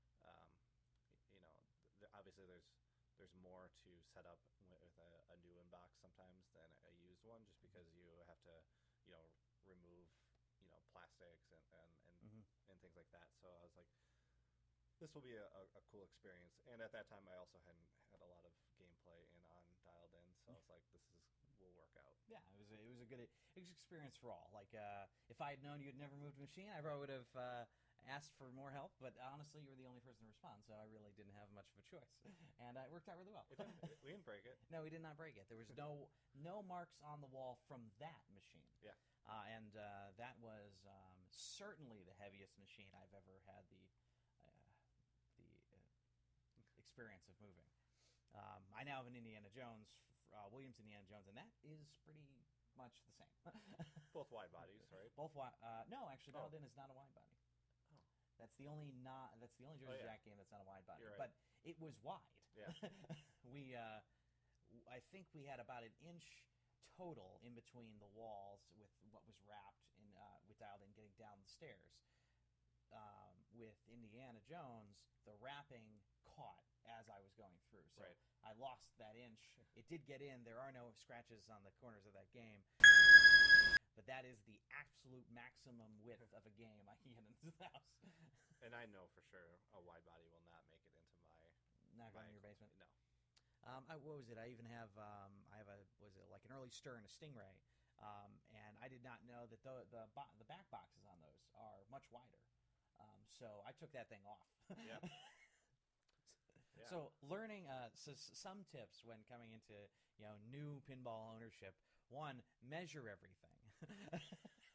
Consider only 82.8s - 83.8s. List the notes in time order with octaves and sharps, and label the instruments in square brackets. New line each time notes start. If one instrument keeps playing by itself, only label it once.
[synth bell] G#6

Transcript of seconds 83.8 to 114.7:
but that is the absolute maximum width of a game I can get into this house. And I know for sure a wide body will not make it into my. Not going in your basement. No. Um, I, what was it? I even have um, I have a was it like an early stir and a stingray, um, and I did not know that the the bo- the back boxes on those are much wider. Um, so I took that thing off. Yeah. Yeah. So learning uh, so, some tips when coming into you know new pinball ownership. One, measure everything.